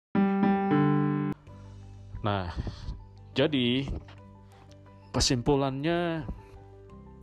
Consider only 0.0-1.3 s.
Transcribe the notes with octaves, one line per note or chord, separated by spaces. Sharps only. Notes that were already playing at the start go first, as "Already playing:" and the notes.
G3
G3
D3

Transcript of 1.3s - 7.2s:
Nah jadi kesimpulannya